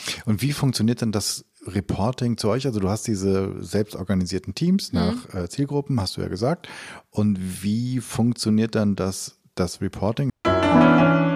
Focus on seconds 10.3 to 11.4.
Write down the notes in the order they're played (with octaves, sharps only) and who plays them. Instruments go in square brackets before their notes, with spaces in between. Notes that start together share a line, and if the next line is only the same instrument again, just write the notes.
[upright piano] F#2 [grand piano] E4
[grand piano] D4
[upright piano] E3 B3 E4
[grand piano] C#4
[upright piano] E3 [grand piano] C#4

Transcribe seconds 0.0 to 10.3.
Und wie funktioniert denn das Reporting zu euch? Also du hast diese selbstorganisierten Teams mhm. nach mhm. Zielgruppen, hast du ja gesagt. Und wie funktioniert dann das das Reporting?